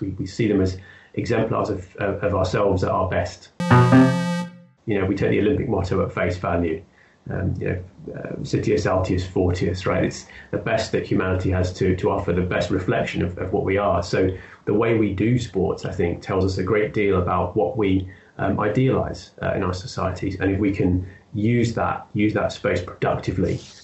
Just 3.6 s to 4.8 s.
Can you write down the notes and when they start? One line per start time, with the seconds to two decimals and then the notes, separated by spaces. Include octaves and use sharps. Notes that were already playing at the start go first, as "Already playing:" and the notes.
Already playing: F3
3.71 B2
3.92 C3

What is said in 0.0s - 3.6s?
We, we see them as exemplars of, of, of ourselves at our best.